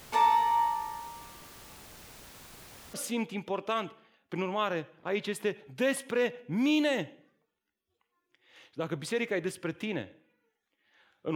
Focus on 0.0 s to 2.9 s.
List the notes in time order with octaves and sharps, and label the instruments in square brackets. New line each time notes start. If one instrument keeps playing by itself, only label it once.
[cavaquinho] A4 D5 A5 A#5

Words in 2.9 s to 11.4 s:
simt important. Prin urmare, aici este despre mine. Și dacă biserica e despre tine, în